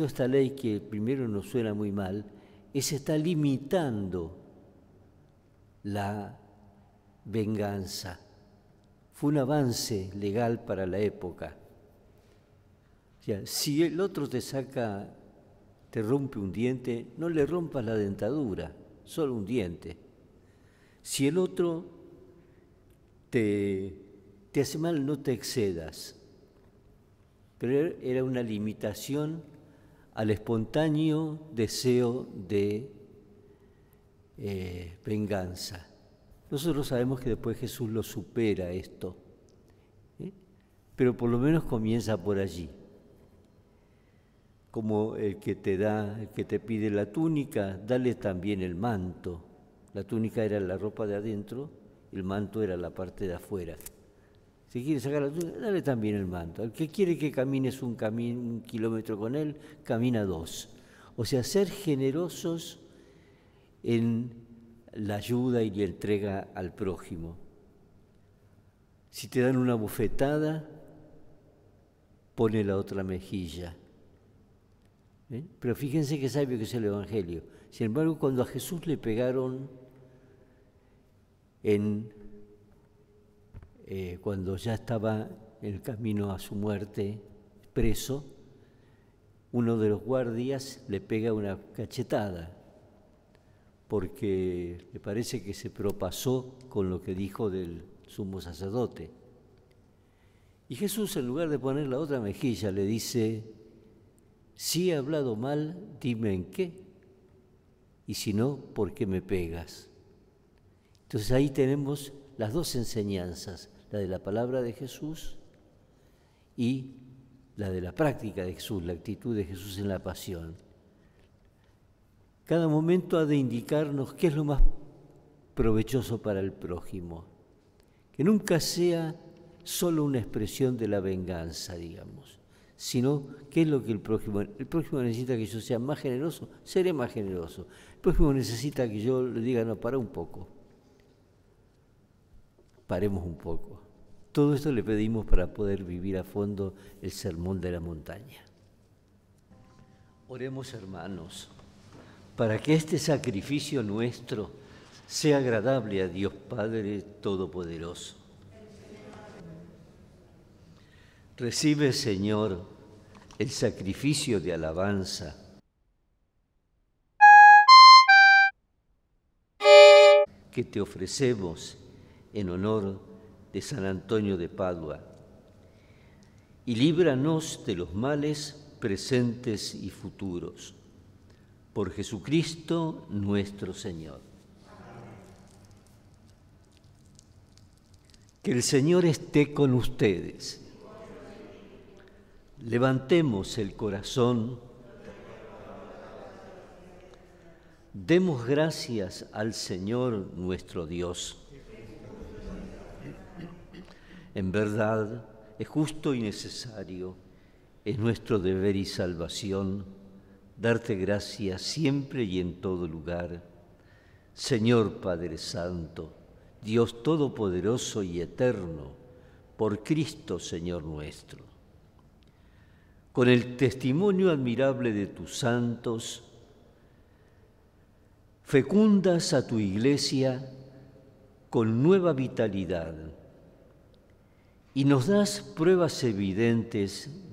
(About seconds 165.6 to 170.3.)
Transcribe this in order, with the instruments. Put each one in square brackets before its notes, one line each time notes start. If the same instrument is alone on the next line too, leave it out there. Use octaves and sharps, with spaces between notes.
[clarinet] G#5
C6
G5
[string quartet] G#4 D5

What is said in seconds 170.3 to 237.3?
que te ofrecemos en honor de San Antonio de Padua y líbranos de los males presentes y futuros. Por Jesucristo nuestro Señor. Que el Señor esté con ustedes. Levantemos el corazón Demos gracias al Señor nuestro Dios. En verdad, es justo y necesario, es nuestro deber y salvación darte gracias siempre y en todo lugar. Señor Padre Santo, Dios Todopoderoso y Eterno, por Cristo Señor nuestro. Con el testimonio admirable de tus santos, Fecundas a tu iglesia con nueva vitalidad y nos das pruebas evidentes